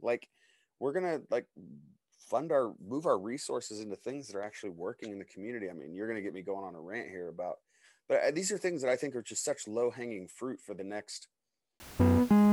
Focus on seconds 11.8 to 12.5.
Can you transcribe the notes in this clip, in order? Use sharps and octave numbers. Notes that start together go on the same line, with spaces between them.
F#2 B3
G#3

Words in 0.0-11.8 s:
Like we're going to like fund our move our resources into things that are actually working in the community. I mean, you're going to get me going on a rant here about, but uh, these are things that I think are just such low hanging fruit for the next